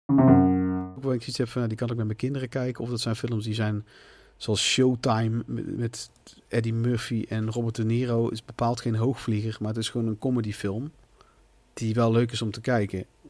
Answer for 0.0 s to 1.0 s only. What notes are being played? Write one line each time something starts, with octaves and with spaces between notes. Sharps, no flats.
C#3
C3
F#2